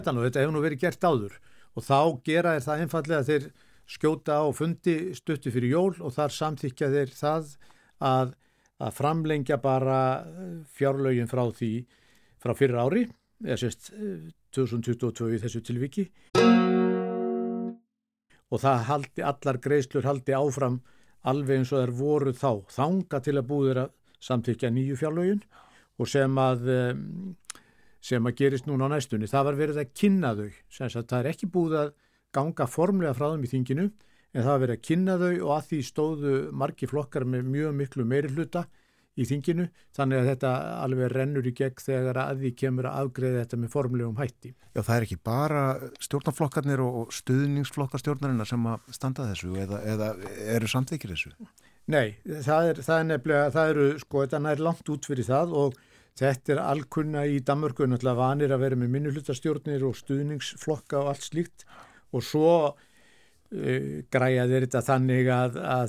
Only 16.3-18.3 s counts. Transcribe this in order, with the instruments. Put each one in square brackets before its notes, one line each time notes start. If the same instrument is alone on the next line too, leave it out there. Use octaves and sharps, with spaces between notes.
[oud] F#3 A#3